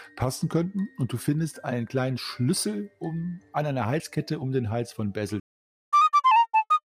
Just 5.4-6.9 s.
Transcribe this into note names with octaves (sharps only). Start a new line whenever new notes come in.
D6
D#6
D6
C6
A5
A#5
A5
D#6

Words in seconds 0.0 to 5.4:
passen könnten. Und du findest einen kleinen Schlüssel um, an einer Halskette um den Hals von Basil